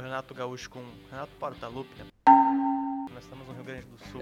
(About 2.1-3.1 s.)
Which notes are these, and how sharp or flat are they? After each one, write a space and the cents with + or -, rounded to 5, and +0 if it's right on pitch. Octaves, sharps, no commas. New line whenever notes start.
C#4 -15 G5 +0 A#5 -45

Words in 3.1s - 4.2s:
Nós estamos no Rio Grande do Sul.